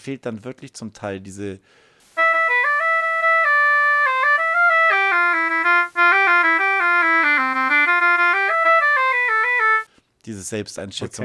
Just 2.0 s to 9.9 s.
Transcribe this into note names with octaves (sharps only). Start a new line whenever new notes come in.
E5
E5
B4
D5
E5
E5
E5
D5
C5
D5
E5
F5
E5
G4
F4
E4
E4
F4
F4
G4
F4
E4
G4
F4
E4
D4
C4
C4
D4
F4
F4
F4
G4
E5
E5
D5
C5
B4
A4
B4
A4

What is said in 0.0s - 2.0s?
fehlt dann wirklich zum Teil diese